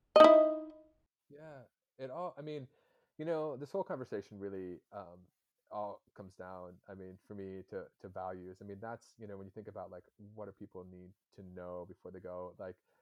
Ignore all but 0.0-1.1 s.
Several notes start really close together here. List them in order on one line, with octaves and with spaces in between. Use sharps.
D#5 D#4 E4